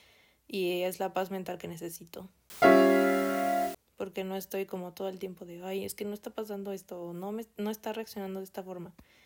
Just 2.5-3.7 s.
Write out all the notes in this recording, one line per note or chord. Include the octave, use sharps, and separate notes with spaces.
G3 C#4 F4 E5 F5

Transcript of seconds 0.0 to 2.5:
y es la paz mental que necesito